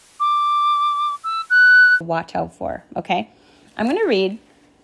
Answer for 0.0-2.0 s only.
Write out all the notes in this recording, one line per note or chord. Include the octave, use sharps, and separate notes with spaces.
D6
E6
F#6